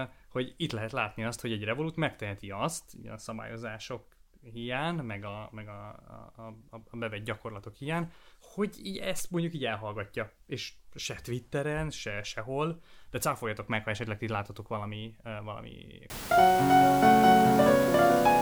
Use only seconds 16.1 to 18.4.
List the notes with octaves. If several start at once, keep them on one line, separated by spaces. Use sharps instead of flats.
F5
F#3 F#5
C#3
F#5
C#4
A3 F#5
F#3 F#5
C#3
D5
B3 C#5
F3
D5
F5
B3
G#5